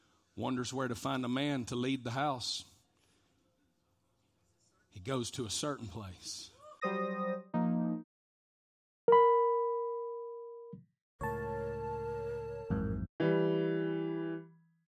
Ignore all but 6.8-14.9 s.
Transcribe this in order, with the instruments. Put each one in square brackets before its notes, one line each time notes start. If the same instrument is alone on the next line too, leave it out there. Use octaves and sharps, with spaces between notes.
[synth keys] F#3 G3 C5 D#6 A#6
F3 A#3 D#4
[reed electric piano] A#4 B5
[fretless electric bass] C#2 A2 [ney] A#4 [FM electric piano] C#5 A5
[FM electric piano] A1 F2 G#2 [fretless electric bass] E3 F#3 C4
[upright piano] E3 G3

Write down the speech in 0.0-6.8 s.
wonders where to find a man to lead the house, he goes to a certain place.